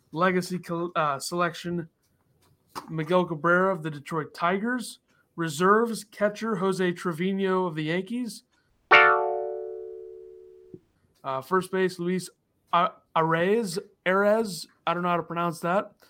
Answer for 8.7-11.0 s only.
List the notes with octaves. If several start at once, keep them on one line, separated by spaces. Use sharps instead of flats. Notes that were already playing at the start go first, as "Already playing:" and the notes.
F#4 A4 D5 F5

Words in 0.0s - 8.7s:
Legacy uh, selection, Miguel Cabrera of the Detroit Tigers. Reserves, catcher, Jose Trevino of the Yankees.